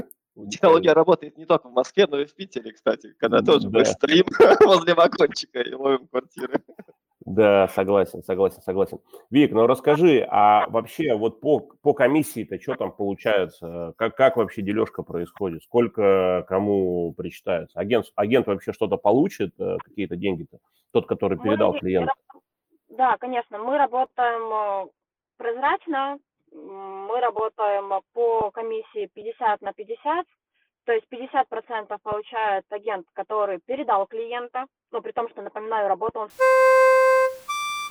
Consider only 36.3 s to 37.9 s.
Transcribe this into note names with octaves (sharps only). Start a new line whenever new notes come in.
C5
D6